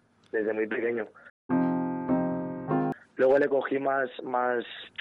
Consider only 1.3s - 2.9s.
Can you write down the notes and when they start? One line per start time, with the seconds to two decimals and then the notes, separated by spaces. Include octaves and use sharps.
1.49 C3 F3 C4 D#4
2.08 C3 F3 C4 D#4
2.68 D#3 G#3 C4 F4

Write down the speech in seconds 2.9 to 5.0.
Luego le cogí más, más,